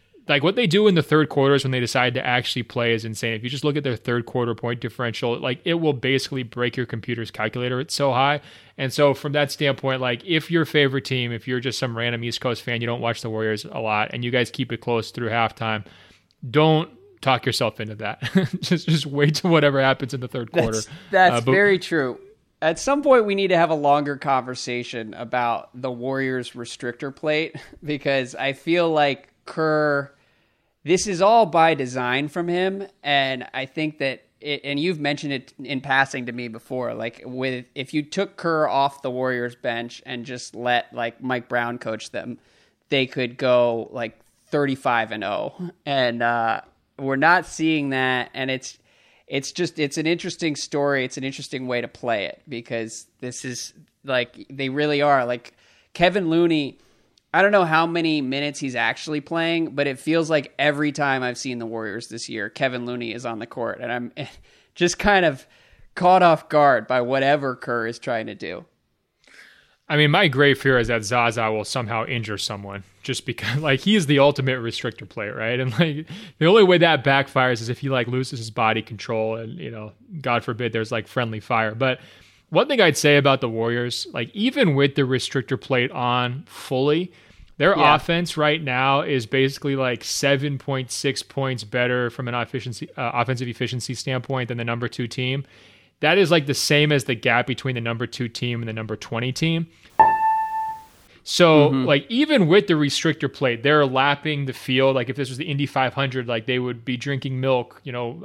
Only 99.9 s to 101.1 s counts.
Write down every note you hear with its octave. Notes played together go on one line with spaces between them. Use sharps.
A5